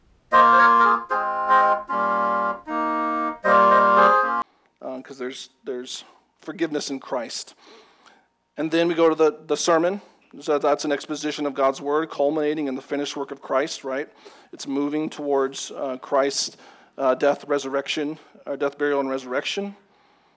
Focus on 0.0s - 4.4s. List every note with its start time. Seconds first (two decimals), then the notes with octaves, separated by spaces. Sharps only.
0.32 A#3 F4 C5 D#5
0.52 C5
0.58 A#4 C#5
0.80 A#4
0.84 G#4
1.10 G#3 C4 F4 G#4 C5
1.49 C5 D#5
1.89 G3 A#3 C#4 F4
2.67 A#3 D#4
3.44 G3 A#3 F4 C5 D#5
3.70 C5 D#5
3.96 G#4 C5
4.22 A#3 C#4 F4